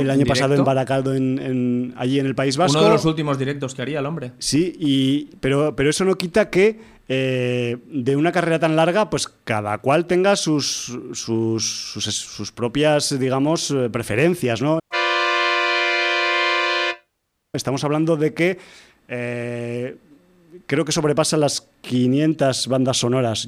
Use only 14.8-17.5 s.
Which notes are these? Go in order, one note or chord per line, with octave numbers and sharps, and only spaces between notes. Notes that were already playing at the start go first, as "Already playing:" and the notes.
F4 B4 C5 D5